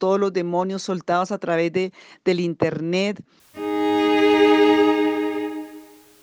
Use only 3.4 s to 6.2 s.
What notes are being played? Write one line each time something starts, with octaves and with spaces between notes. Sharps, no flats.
D#4 G#4